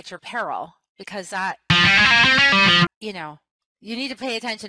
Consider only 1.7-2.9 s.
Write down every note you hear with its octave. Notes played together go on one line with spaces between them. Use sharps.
F3
G3
G#3
C4
A#3
C4
C#4
G3
F3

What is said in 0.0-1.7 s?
at your peril because that,